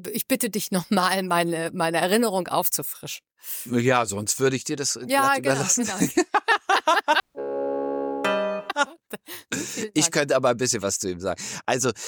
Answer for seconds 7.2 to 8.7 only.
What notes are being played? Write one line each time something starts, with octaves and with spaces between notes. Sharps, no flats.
C#2 C#4
G3 B4 D#5 A5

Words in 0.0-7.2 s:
ich bitte dich nochmal, meine, meine Erinnerung aufzufrischen. Ja, sonst würde ich dir das ja, genau, überlassen. Genau.